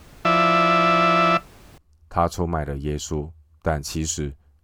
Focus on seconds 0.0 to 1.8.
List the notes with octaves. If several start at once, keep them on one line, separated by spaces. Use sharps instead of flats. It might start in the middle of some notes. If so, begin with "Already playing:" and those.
F3 E4 D5 E5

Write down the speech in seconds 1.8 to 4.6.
他出卖了耶稣，但其实